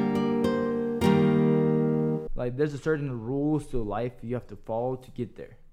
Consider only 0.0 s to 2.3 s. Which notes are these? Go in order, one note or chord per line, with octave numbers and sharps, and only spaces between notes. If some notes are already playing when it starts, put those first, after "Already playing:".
Already playing: D3 G3 A#3
D5
C5
D#3 G3 A#3 A#4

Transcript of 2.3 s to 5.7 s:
like there's a certain rules to life you have to follow to get there.